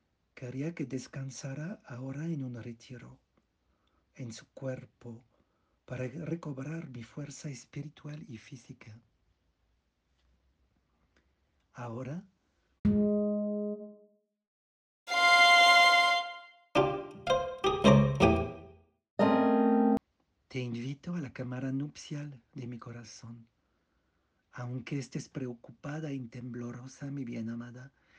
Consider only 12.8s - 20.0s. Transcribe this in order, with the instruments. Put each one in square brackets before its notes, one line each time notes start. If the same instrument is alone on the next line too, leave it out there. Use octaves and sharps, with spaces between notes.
[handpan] G#3
[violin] F5 C6
[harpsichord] D4 F4 G4
C5 F5
G4 G#4
C#2 A4 C5 C#5 A#5 D6
E2 A2 E3 G4 G5 G#5
[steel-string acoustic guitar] A3 C4 C#4 A#4 D#5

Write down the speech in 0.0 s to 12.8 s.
quería que descansara ahora en un retiro, en su cuerpo, para recobrar mi fuerza espiritual y física. Ahora